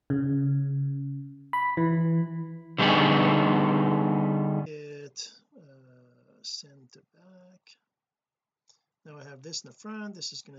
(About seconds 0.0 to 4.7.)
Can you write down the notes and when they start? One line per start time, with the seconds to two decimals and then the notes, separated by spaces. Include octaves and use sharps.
0.10 C#3
1.53 B5
1.77 E3
2.78 D3 G3 A3 B3 D#4 G#4